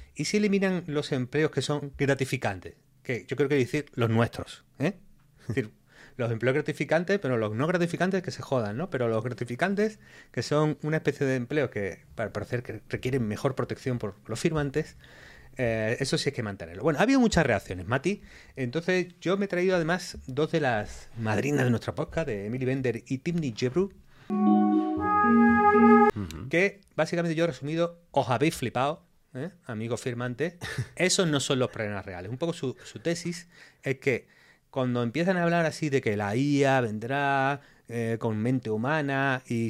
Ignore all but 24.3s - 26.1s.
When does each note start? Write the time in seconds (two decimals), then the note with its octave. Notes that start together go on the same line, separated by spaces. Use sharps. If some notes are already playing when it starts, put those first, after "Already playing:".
Already playing: G#3 F#4
24.47 D#4
24.72 D#4
24.97 F#2 G#4
25.24 A#3
25.49 F#2
25.74 A#3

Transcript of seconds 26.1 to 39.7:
que básicamente yo he resumido, os habéis flipado, ¿eh? amigos firmantes. Esos no son los problemas reales. Un poco su, tesis es que cuando empiezan a hablar así de que la IA vendrá eh, con mente humana y